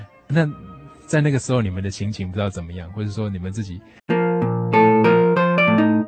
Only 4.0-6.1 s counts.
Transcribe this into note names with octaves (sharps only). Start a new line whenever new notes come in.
F3 A#3
A#2
A2 A4
F3 A#4
F3 C5
D5
A2
D#4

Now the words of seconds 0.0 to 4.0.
那在那个时候，你们的心情不知道怎么样，或者说你们自己